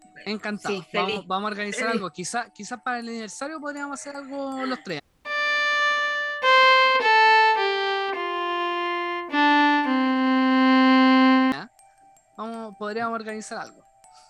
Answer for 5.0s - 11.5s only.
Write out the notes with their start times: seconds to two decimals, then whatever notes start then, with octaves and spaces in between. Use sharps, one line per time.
5.29 D5
6.44 C5
7.01 A4
7.58 G4
8.16 F4
9.30 D4
9.88 C4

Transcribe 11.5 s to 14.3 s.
¿ah? Vamos, podríamos organizar algo.